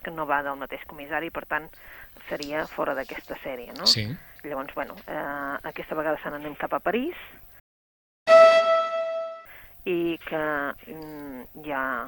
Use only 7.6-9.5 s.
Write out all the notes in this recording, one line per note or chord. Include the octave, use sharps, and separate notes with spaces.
E5